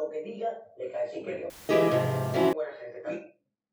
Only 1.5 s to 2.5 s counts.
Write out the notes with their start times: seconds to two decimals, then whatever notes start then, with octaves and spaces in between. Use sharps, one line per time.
1.69 E3 G#3 E4 G4 G#4 D#5
1.91 G#2 C3 F3
2.34 E3 F3 C4 C#4 E4 F#4